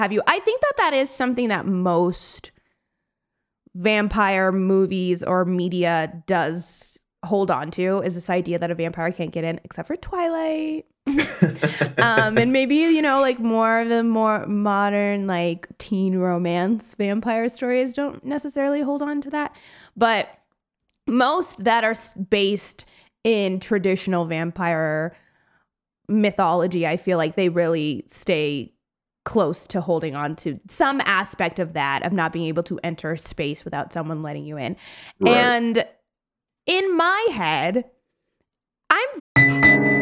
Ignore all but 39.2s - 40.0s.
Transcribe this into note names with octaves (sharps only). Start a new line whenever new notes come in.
C#3 B6
G#3 D4 G#4 B6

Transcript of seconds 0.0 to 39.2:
have you, I think that that is something that most vampire movies or media does hold on to is this idea that a vampire can't get in except for Twilight. um and maybe you know like more of the more modern like teen romance vampire stories don't necessarily hold on to that but most that are based in traditional vampire mythology i feel like they really stay close to holding on to some aspect of that of not being able to enter space without someone letting you in Right. and in my head, I'm